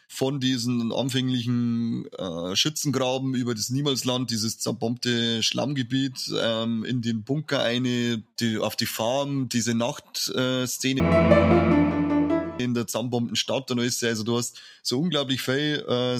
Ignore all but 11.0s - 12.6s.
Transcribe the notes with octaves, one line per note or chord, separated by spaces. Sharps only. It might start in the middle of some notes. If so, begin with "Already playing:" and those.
Already playing: F2 E3 A3
E5
D5
F4
D4
D4
D4
E4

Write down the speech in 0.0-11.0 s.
von diesen anfänglichen äh, Schützengraben über das Niemalsland, dieses zerbombte Schlammgebiet, ähm, in den Bunker eine, die, auf die Farm, diese Nachtszene